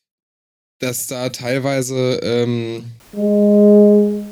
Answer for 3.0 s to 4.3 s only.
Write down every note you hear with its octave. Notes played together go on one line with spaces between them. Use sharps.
G#3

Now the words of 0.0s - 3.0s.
dass da teilweise ähm,